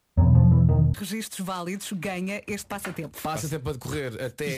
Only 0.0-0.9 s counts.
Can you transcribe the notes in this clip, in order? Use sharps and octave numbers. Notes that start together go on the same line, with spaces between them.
E2 B2 F#3
F3
E3
D#3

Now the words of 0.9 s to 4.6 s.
registros válidos ganha este passatempo. Passa tempo a decorrer até